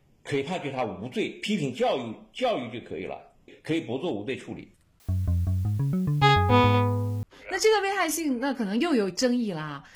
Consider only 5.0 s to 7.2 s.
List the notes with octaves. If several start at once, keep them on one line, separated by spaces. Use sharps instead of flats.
F#2
F2
F#2
G#2
C#3
F#3
D3
C#3 G#4
F#2
G#2 B3
G#2